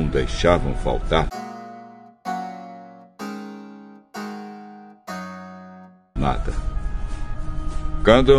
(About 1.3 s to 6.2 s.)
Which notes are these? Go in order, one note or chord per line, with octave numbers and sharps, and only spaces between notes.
A#2 G#3 F#4 D#5
A#2 F#3 C#4 F#4
D#3 G#3 C#4 A#4
D#3 G#3 F#4 A#4
F#2 F#3 D#4 F#4 D#5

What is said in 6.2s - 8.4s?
nada. Cada